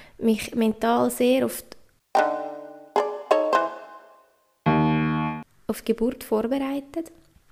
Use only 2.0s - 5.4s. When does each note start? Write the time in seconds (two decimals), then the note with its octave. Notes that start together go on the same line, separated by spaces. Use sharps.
2.15 D3 D#4 G5
2.96 G#4 A4 D5
3.31 D#4 A4 C#5
3.53 E3 C5
4.66 D#2